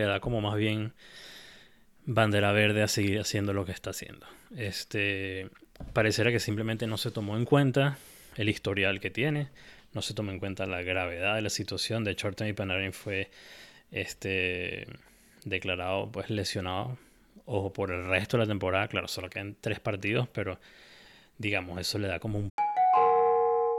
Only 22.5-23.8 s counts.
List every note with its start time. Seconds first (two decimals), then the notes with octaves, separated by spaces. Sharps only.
22.58 G#5
22.77 F#5
22.93 A#4 G#5 C6